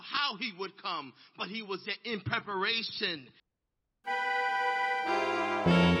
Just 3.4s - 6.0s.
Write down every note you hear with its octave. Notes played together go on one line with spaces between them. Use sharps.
B4 G5 B5
G#2 E4 F4 G4
F2 A4 A#4 C#5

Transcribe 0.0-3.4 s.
how he would come. But he was in preparation.